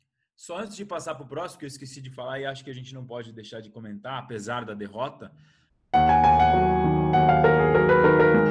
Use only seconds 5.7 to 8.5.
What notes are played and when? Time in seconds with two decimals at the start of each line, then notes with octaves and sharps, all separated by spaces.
5.94 D#2 F#5
6.09 G#5
6.24 D#2 G#5
6.39 F#5
6.53 F#3
6.84 D#3
7.13 D#2 F#5
7.29 F5
7.44 D#2 A#4
7.59 G#4
7.75 F#3 A#4
7.89 B4
8.04 D#3 A#4
8.20 A#4
8.34 G#3